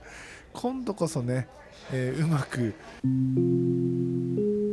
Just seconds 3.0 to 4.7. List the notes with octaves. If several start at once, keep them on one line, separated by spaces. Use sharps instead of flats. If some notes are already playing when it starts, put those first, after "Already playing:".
C3 C4
F3 F4
G#3 G#4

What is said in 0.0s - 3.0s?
今度こそね、えー、うまく、